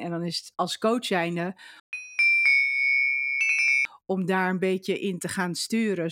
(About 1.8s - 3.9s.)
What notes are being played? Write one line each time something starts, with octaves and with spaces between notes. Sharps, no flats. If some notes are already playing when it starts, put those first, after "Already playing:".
D#7
D7
C#7
E7
D#7
D7
C#7